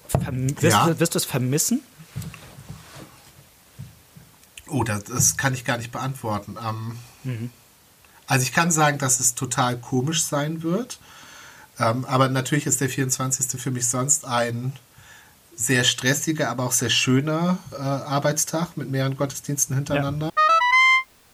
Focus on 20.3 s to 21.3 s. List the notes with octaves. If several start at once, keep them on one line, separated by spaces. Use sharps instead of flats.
D#5
E5
B5
C6